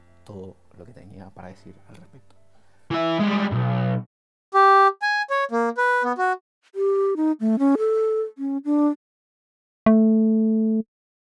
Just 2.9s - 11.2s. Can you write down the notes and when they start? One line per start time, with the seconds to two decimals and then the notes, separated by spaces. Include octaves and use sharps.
2.91 E3 E5
3.20 G3 G#3
3.52 B1 G#2
4.54 G4
5.02 G#5
5.30 C#5
5.52 A#3
5.77 B4
6.04 B3
6.18 F#4
6.75 G4
7.17 D#4
7.40 A3
7.59 C#4
7.78 A4
8.38 C#4
8.65 D4
9.86 A3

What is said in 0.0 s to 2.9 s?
todo lo que tenía para decir al respecto.